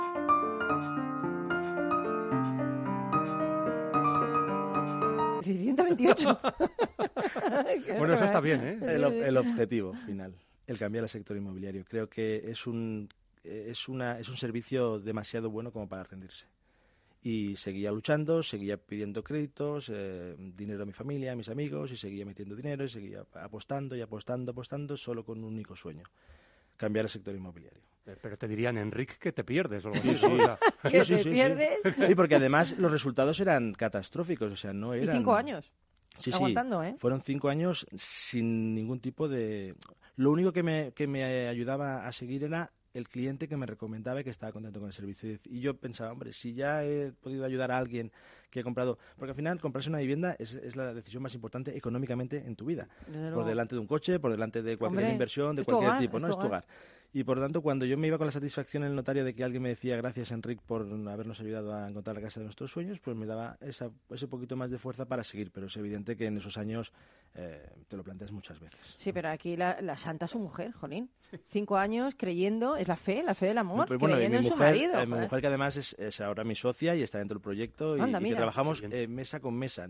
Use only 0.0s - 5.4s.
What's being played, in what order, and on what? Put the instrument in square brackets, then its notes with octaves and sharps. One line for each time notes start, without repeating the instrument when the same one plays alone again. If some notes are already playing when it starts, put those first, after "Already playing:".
Already playing: [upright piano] F4 C6
D4
D6
A3
F6
D3 D#6
C4
F3
F4 F6
D4
D#6
A3
C3
D4
G3
D#3 D#6
D#4
A#3
D3 D#6
D6
D#6
A#3
D#6
G3
D3 D#6
A3 D#6
A#5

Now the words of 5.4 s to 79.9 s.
128. Bueno, eso está bien, ¿eh? El, el objetivo final, el cambiar el sector inmobiliario. Creo que es un, eh, es, una, es un servicio demasiado bueno como para rendirse. Y seguía luchando, seguía pidiendo créditos, eh, dinero a mi familia, a mis amigos, y seguía metiendo dinero, y seguía apostando y apostando, apostando, solo con un único sueño. cambiar el sector inmobiliario. Pero te dirían, Enrique, que te pierdes. o algo Sí, así, sí. ¿Que sí, te sí, pierdes? Sí. Sí, porque además los resultados eran catastróficos, o sea, no Y eran... cinco años. Sí, sí. Aguantando, ¿eh? Fueron cinco años sin ningún tipo de... Lo único que me, que me ayudaba a seguir era el cliente que me recomendaba y que estaba contento con el servicio. Y yo pensaba, hombre, si ya he podido ayudar a alguien que ha comprado... Porque al final comprarse una vivienda es, es la decisión más importante económicamente en tu vida. Por delante de un coche, por delante de cualquier Hombre, inversión, de cualquier hogar, tipo. es no es tu hogar. Y por lo tanto, cuando yo me iba con la satisfacción en el notario de que alguien me decía gracias, Enrique, por habernos ayudado a encontrar la casa de nuestros sueños, pues me daba esa, ese poquito más de fuerza para seguir. Pero es evidente que en esos años eh, te lo planteas muchas veces. Sí, pero aquí la, la santa es su mujer, Jolín. Cinco años creyendo, es la fe, la fe del amor, Pero bueno, y creyendo mi en su mujer, marido. eh, mi mujer que además es, es ahora mi socia y está dentro del proyecto y, Anda, y que trabajamos eh, mesa con mesa.